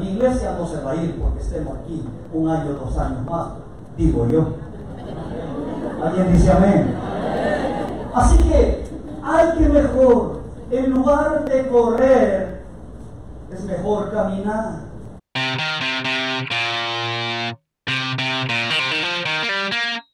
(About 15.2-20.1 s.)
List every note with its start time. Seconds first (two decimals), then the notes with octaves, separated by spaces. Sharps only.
15.36 C3
15.59 D#3
15.82 C3
16.05 C3
16.51 A#2
17.88 C3
18.19 C3
18.49 A#2
18.70 D#3
18.79 C3
18.91 D#3
19.03 F3
19.26 D#3
19.43 A#3
19.49 G3
19.72 A#3